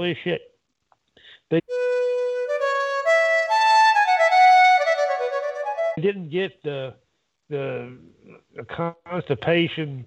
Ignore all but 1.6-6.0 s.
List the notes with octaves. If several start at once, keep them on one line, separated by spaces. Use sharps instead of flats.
B4
D5
C#5
E5
A5
G#5
F#5
E5
F#5
D5
E5
D5
C#5
B4
C#5
D5
D5
G#5
E5